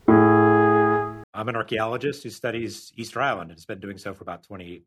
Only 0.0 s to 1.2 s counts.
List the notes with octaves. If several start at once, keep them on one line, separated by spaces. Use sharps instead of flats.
A2 G#4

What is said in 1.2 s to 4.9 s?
I'm an archaeologist who studies Easter Island and has been doing so for about 20